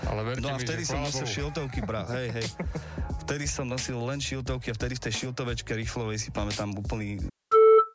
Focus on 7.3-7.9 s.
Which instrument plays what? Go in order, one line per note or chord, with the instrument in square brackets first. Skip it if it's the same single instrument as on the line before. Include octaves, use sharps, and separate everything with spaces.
[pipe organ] A4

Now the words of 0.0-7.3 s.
Ale no a vtedy som nosil šiltovky, bra, hej, hej. Vtedy som nosil len šiltovky a vtedy v tej šiltovečke rýchlovej si pamätám úplný